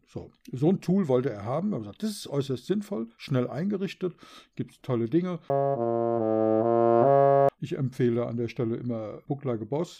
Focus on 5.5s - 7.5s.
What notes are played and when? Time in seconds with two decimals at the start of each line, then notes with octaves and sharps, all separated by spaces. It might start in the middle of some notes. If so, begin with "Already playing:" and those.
Already playing: C#3
5.76 A#2
6.19 A2
6.62 A#2
7.04 C#3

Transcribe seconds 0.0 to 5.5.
So, so ein Tool wollte er haben. Er hat gesagt, das ist äußerst sinnvoll, schnell eingerichtet, gibt es tolle Dinge.